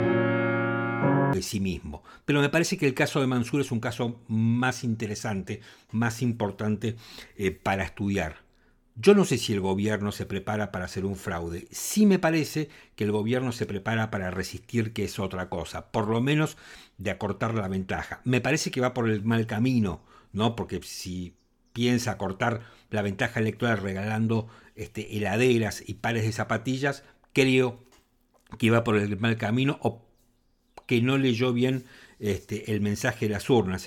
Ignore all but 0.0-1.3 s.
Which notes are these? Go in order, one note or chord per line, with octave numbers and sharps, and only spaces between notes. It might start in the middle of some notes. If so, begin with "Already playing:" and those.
Already playing: A#2 F#3 C#4
C#3 F#3 C#4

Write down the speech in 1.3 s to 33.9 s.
de sí mismo. Pero me parece que el caso de Mansur es un caso más interesante, más importante eh, para estudiar. Yo no sé si el gobierno se prepara para hacer un fraude. Sí me parece que el gobierno se prepara para resistir, que es otra cosa. Por lo menos de acortar la ventaja. Me parece que va por el mal camino, ¿no? Porque si piensa acortar la ventaja electoral regalando este, heladeras y pares de zapatillas, creo que va por el mal camino o que no leyó bien este, el mensaje de las urnas,